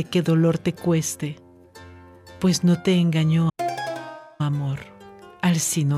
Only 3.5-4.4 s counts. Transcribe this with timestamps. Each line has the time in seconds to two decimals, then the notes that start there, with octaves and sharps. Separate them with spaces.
3.59 F4
3.68 G5
3.78 G#5
3.87 E4
3.96 D#4